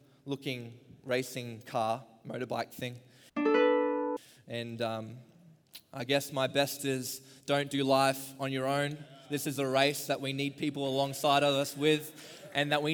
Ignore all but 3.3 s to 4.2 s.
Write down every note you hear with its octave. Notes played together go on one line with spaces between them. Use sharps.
D4
A4
B4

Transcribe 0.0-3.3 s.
looking racing car, motorbike thing.